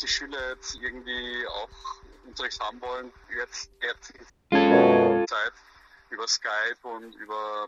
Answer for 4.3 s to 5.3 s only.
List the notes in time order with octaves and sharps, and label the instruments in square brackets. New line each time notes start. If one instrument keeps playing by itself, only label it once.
[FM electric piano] G#3 C#4 G#6 [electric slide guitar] F4 A4
[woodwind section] F#2 B2